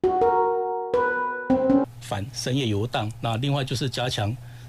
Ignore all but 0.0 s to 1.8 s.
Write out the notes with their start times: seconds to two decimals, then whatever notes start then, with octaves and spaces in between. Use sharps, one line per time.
0.04 F#4
0.21 A#4
0.94 B4
1.50 C4
1.70 C#4